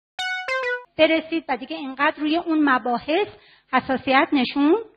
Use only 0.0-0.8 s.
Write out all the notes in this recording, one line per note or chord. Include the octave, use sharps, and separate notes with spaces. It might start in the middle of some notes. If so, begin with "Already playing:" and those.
F#5
C5
B4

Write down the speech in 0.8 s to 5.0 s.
برسید و دیگه اینقدر روی اون مباحث حساسیت نشون